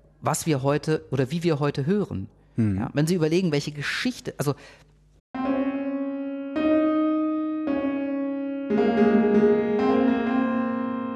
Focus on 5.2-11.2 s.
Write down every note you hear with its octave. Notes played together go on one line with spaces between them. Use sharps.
C4
C#4
D#4
C#4
G#3
A#3
G#3
G#3
G#3
C4
A#3
A#3
C4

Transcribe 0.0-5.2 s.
was wir heute oder wie wir heute hören. Ja, wenn Sie überlegen, welche Geschichte, also